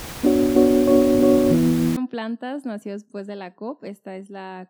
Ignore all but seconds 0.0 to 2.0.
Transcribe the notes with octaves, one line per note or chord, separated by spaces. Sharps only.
B3 D4 F#4 C#5
B3 D4 F#4 C#5
B3 D4 F#4 C#5
B3 D4 F#4 C#5
E3 B3 E4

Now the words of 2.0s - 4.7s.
en plantas nació después de la COP, esta es la